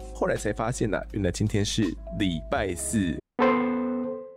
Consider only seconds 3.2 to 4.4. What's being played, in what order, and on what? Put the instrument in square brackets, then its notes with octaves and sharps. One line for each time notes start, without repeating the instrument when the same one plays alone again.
[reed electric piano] B3 A4 C5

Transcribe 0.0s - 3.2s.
后来才发现呢、原来今天是礼拜四。